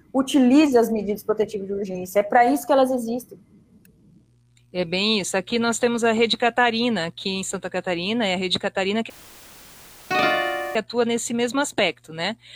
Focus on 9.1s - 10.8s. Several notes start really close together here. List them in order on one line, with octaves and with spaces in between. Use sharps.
F#4 D#5 D5 F4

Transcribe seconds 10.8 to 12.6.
atua nesse mesmo aspecto, né?